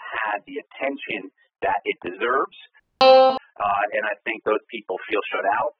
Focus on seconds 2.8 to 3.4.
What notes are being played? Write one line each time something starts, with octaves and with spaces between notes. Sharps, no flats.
C4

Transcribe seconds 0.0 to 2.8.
had the attention that it deserves.